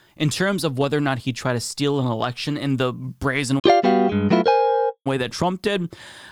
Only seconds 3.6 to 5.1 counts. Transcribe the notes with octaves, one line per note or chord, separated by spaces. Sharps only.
F4 G4 D5 F5
G3 B3 F#4 G4 F5
G2 G#3
F#3 A3 B3 E4 F4
A#4 C5 G#5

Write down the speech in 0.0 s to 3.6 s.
in terms of whether or not he tried to steal an election in the brazen